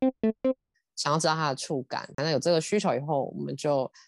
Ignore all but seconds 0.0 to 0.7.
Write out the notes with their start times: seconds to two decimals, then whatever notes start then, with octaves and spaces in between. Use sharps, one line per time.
0.02 C4
0.23 A3
0.44 C4